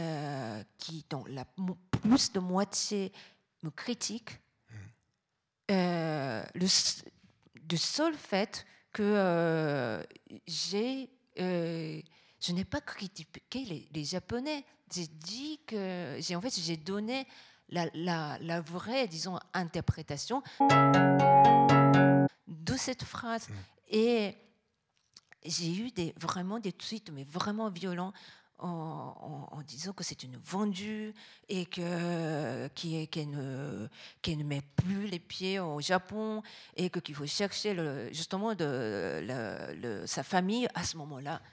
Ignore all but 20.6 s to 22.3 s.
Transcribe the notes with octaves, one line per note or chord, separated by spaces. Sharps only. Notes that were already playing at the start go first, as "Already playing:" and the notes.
Already playing: A#3 C#4
C#3 E5
F#3
C#4
A#3
C#3 E5
F#3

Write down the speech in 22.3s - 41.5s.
de cette phrase. Mmh. Et j'ai eu des, vraiment des tweets, mais vraiment violents, en, disant que c'est une vendue et que qu'elle ne, ne met plus les pieds au Japon et que qu'il faut chercher le, justement de, sa famille à ce moment-là.